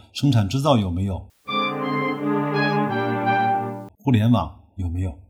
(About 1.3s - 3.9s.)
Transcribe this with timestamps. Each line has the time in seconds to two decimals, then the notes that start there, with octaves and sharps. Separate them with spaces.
1.48 D3 G#3 C4 D6
1.84 C6
2.20 D3 G#3 D4
2.55 G#5
2.90 A#2 G3 D4 G5
3.26 G5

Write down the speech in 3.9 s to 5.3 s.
互联网有没有？